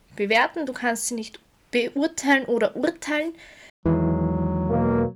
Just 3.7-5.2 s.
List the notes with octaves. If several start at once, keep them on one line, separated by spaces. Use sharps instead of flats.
E2 D#3 E3 F#3 G#3
B2 A#3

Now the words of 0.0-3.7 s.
bewerten, du kannst sie nicht beurteilen oder urteilen,